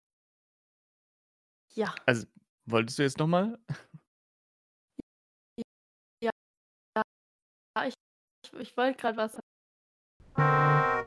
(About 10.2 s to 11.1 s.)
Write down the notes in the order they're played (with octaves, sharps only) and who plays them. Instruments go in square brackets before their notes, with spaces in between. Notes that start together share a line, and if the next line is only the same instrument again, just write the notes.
[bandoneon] B2 F#4 A#4 [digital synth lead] D3 [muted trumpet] C4